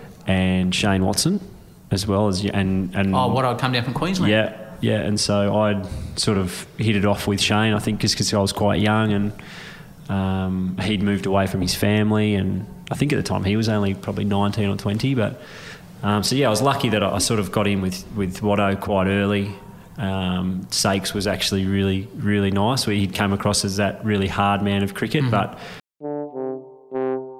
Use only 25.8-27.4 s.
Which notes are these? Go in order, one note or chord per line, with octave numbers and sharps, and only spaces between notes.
D3
C3
C3